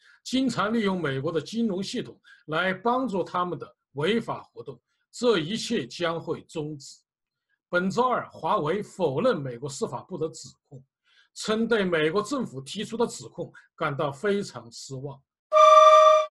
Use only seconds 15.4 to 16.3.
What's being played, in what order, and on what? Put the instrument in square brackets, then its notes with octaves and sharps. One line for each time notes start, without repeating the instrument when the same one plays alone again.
[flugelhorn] D#5 [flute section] D6